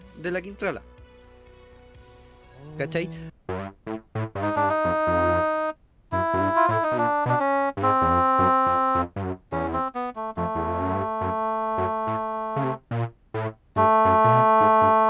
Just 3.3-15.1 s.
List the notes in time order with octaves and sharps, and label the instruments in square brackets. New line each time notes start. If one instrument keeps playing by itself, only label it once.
[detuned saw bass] F#2
G2
A2
A2
G2
[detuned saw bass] G#2 [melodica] D#4
[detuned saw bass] G#2 [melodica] D4
[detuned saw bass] G2
[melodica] D#4
[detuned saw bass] F2
F2
[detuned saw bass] F#2 [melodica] E4
[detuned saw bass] F#2
G2
[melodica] F4
[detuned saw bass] A2 [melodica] E4
[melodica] D#4
[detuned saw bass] B2
[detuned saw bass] A#2 [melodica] D4
[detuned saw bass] B2 [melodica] D4
[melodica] C#4
[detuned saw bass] G2
[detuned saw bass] G#2 [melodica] C4
[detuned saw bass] E2
F2
F#2
F2
F2
G2
F#2
[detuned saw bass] E2 [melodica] C#4
[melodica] C4
B3
A3
[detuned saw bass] F2 [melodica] A3
[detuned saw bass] E2
F2
F#2
G2
F#2
F#2
A2
C#3
C3
A#2
A2
[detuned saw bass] G2 [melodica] A3
[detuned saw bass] F#2
A#2
B2
G#2
G2